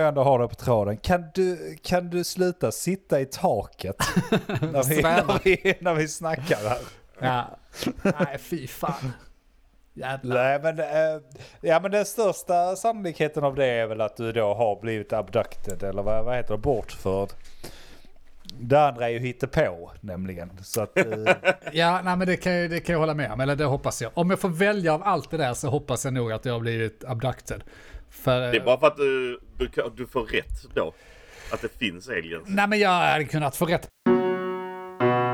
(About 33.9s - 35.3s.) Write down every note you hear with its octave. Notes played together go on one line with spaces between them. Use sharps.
F#3
B2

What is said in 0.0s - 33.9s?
jag ändå har det på tråden, kan du, kan du sluta sitta i taket när, vi, när, vi, när vi snackar här? Ja. Nej, fy fan. Jävlar. Nej, men, äh, ja, men den största sannolikheten av det är väl att du då har blivit abducted, eller vad, vad heter det, bortförd. Det andra är ju hittepå nämligen. Så att, äh... ja, nej, men det kan, jag, det kan jag hålla med om, eller det hoppas jag. Om jag får välja av allt det där så hoppas jag nog att jag har blivit abducted. För, det är bara för att du, du, du får rätt då. Att det finns aliens. Nej men jag hade kunnat få rätt